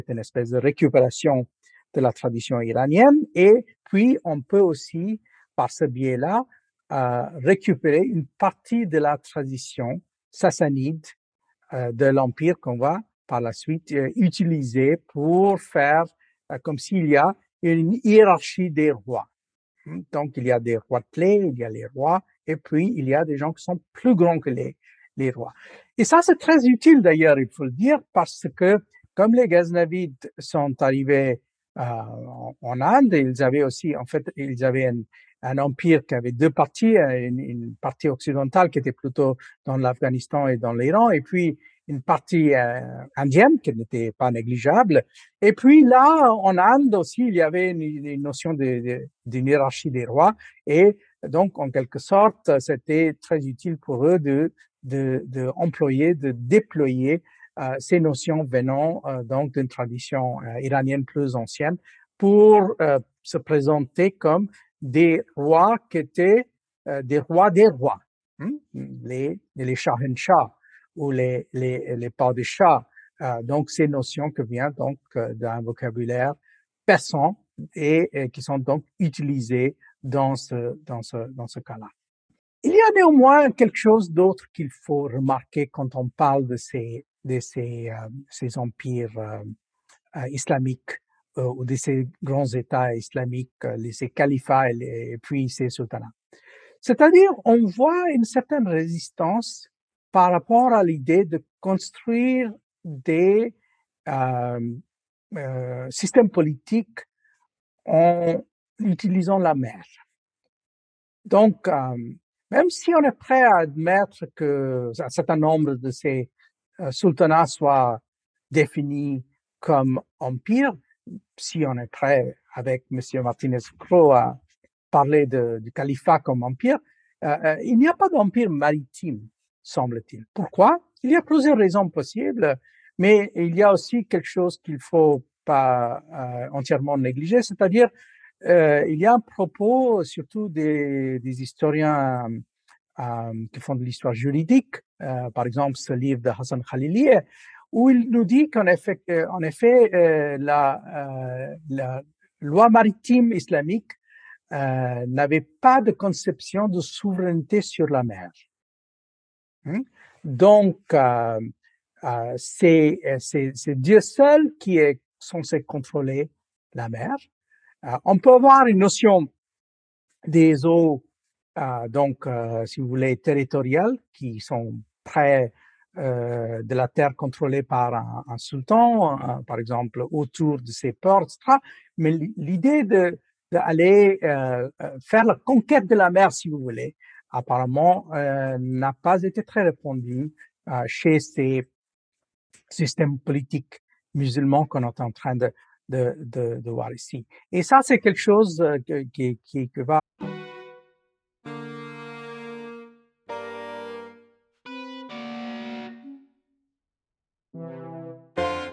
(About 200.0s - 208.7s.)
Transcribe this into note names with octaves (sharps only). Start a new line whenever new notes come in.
D#3 G3 D4 F#4 B4
D3 A#3
G2 A#3 A#4 D5 A#5
C4 B4
A#3 F#4 D5
C#4
C3 E3
F2 D3 F4 C5